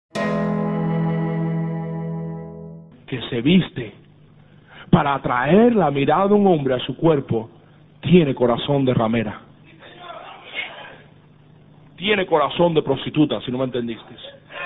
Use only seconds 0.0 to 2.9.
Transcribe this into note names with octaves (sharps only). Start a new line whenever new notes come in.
E2 E3 G#3